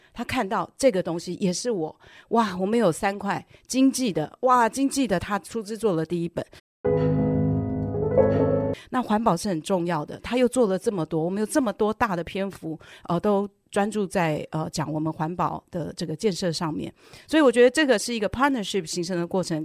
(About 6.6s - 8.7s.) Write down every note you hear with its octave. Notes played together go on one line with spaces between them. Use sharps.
G#1 G#4 B4
G#1
G#2
G#1
G#1
G#1
G#1
G#4
G#2 A4
B4
G#1 A4 C#5
F#2
A4 C#5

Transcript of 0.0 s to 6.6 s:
他看到这个东西也是我。哇，我们有三块经济的。哇，经济的他出资做了第一本，